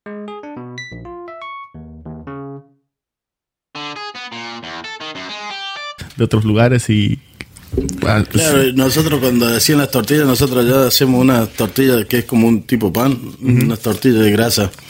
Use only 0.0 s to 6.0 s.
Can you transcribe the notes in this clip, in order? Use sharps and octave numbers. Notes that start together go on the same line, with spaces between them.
G#3
G#4
D4
B2
B6
A#1
F4
E5
C#6
D#2
D#2
C#3
D3
G#4
B3
A#2
E2
A4
D#3
F#2
G#3
G4
D5